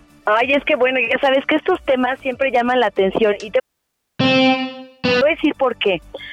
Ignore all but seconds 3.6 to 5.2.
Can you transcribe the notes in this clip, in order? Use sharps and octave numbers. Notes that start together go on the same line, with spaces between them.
C4
B3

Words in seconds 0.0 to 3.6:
Ay, es que bueno, ya sabes que estos temas siempre llaman la atención y te